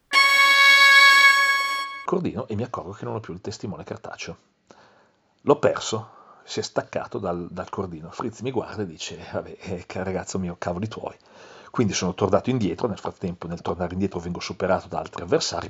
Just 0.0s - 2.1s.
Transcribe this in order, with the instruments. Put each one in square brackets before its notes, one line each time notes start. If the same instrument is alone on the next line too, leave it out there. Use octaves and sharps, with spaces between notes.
[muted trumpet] C#5 [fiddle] C#6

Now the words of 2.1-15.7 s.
cordino e mi accorgo che non ho più il testimone cartaceo. L'ho perso, si è staccato dal, dal cordino. Fritz mi guarda e dice, vabbè, eh, ragazzo mio, cavoli tuoi. Quindi sono tornato indietro, nel frattempo nel tornare indietro vengo superato da altri avversari,